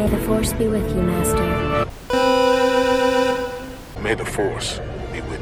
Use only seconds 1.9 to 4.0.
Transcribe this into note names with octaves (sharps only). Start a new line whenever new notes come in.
C4 B4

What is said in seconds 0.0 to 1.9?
May the Force be with you, Master.